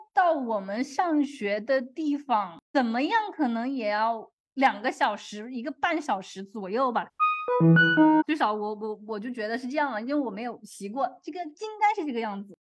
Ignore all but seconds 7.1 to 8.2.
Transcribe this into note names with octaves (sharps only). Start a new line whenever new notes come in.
D#6
B4
E3
F#6
D#4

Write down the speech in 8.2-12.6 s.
最少我我我就觉得是这样了，因为我没有骑过，这个应该是这个样子。